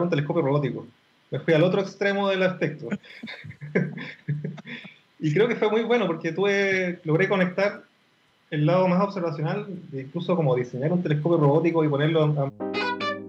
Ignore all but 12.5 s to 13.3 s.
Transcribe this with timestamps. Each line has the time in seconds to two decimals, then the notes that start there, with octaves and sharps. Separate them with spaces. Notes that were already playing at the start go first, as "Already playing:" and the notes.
Already playing: G#2
12.60 G3 C4 D#4 G4
12.74 G#4
12.81 B4
13.00 G#2 D5